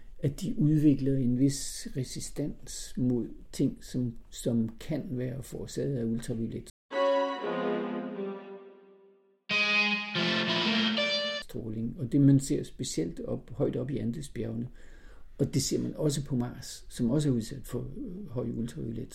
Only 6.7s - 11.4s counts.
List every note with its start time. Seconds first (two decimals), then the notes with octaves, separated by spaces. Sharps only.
6.92 C#4 F#4 C#5 B5
7.38 F3 G#3 B3 C4
8.14 G3
9.51 G#3
10.15 F3 A3
10.47 A#2 E4
10.65 A3 A#3
10.98 D5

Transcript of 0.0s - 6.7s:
at de udvikler en vis resistens mod ting, som, som kan være forårsaget af ultraviolet